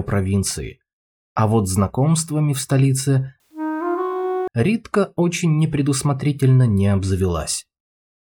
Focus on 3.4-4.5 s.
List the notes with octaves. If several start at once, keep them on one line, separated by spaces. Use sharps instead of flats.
D#4
F4
F#4